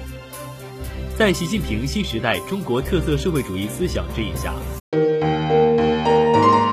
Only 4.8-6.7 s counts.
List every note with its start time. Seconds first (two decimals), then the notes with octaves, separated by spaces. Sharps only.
4.93 D#3
5.21 D#2
5.50 A#3
5.78 D#2
6.05 A#3 A#5
6.34 G#2 A#5
6.43 C6
6.52 A#5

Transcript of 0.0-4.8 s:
在习近平新时代中国特色社会主义思想指引下，